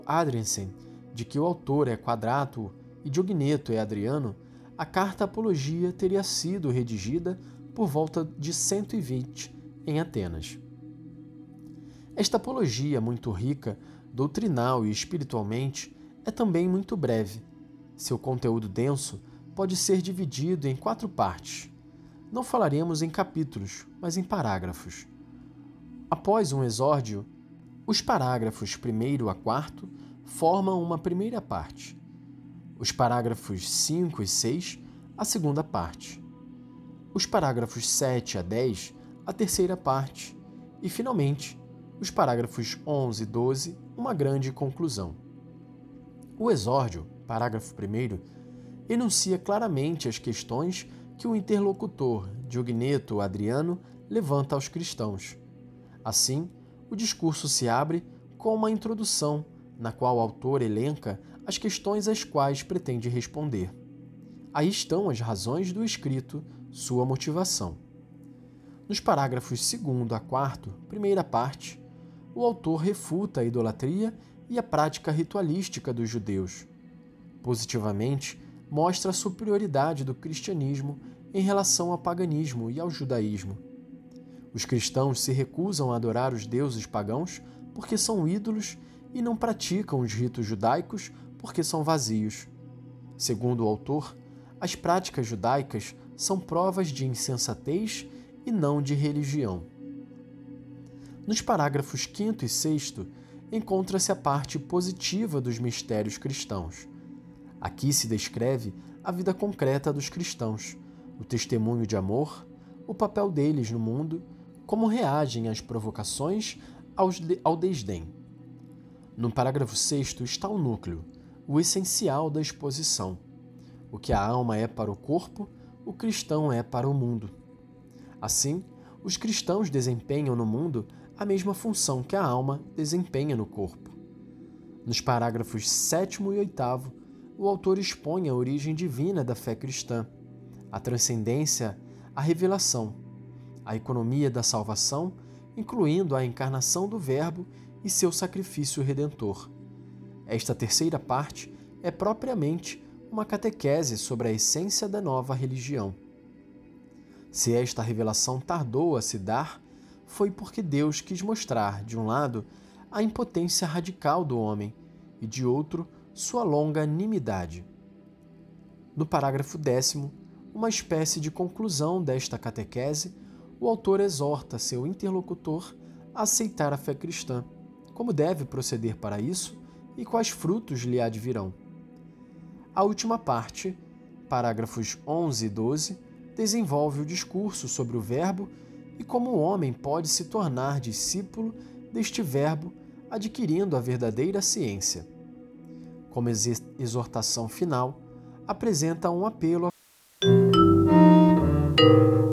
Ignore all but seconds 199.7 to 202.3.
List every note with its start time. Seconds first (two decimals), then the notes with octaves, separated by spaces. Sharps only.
200.22 B2 F3 G4
200.53 G1 E4 E6
200.88 F3 D#4
201.38 E2 D3
201.78 A2 C3 D#4 A#4 B4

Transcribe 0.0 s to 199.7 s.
Adriansen de que o autor é Quadrato e Diogneto é Adriano, a carta Apologia teria sido redigida por volta de 120 em Atenas. Esta apologia, muito rica, doutrinal e espiritualmente, é também muito breve. Seu conteúdo denso pode ser dividido em quatro partes. Não falaremos em capítulos, mas em parágrafos. Após um exórdio, os parágrafos 1 a 4 formam uma primeira parte. Os parágrafos 5 e 6, a segunda parte. Os parágrafos 7 a 10, a terceira parte. E, finalmente, os parágrafos 11 e 12, uma grande conclusão. O exórdio, parágrafo 1, enuncia claramente as questões que o interlocutor, Diogneto Adriano, levanta aos cristãos. Assim, o discurso se abre com uma introdução, na qual o autor elenca as questões às quais pretende responder. Aí estão as razões do escrito, sua motivação. Nos parágrafos 2 a 4, primeira parte, o autor refuta a idolatria e a prática ritualística dos judeus. Positivamente, mostra a superioridade do cristianismo em relação ao paganismo e ao judaísmo. Os cristãos se recusam a adorar os deuses pagãos porque são ídolos e não praticam os ritos judaicos porque são vazios. Segundo o autor, as práticas judaicas são provas de insensatez e não de religião. Nos parágrafos 5 e 6 encontra-se a parte positiva dos mistérios cristãos. Aqui se descreve a vida concreta dos cristãos, o testemunho de amor, o papel deles no mundo, como reagem às provocações ao desdém. No parágrafo 6 está o núcleo, o essencial da exposição. O que a alma é para o corpo, o cristão é para o mundo. Assim, os cristãos desempenham no mundo a mesma função que a alma desempenha no corpo. Nos parágrafos 7 e 8, o autor expõe a origem divina da fé cristã, a transcendência, a revelação, a economia da salvação, incluindo a encarnação do Verbo e seu sacrifício redentor. Esta terceira parte é propriamente uma catequese sobre a essência da nova religião. Se esta revelação tardou a se dar, foi porque Deus quis mostrar, de um lado, a impotência radical do homem e, de outro, sua longanimidade. No parágrafo décimo, uma espécie de conclusão desta catequese, o autor exorta seu interlocutor a aceitar a fé cristã, como deve proceder para isso e quais frutos lhe advirão. A última parte, parágrafos 11 e 12, desenvolve o discurso sobre o Verbo e como o homem pode se tornar discípulo deste Verbo, adquirindo a verdadeira ciência. Como exortação final, apresenta um apelo à